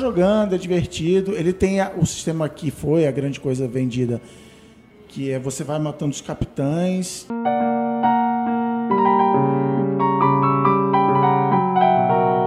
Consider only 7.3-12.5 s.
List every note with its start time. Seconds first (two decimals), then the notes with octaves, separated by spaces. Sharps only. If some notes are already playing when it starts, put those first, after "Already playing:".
Already playing: A#3
7.45 D5 F#5
7.60 A#3
8.03 A#3 F#5 A#5
8.46 A#3
8.90 G3 B5
8.98 A#5
9.05 G5 B5
9.19 G5 B5
9.34 C#3
9.77 G3
9.99 A#5 C#6
10.21 C#3 B5 D6
10.42 C#6 E6
10.65 G3 B5 D6
10.93 G5 B5
11.08 C#3
11.15 B5
11.23 F#5 A#5
11.51 F#3 G5 B5
11.76 F#5
11.80 E5 G5
11.96 B2
12.09 F#4 A#4